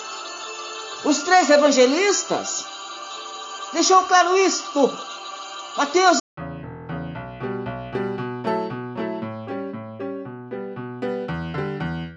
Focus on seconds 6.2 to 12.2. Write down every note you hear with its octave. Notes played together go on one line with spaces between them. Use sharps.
E2 C#3
E1
E2 C#3
B1
B2 G3
B1
B2 G3
B2
F#3 A3 E4 A4
B2
F#3 A3 E4 A4
A2
G3 C#4 G4
A2
G3 C#4 G4
B2
G3 B3
B2
G3 B3
E2
D3 G3
E2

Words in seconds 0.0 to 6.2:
Os três evangelistas deixou claro isto. Mateus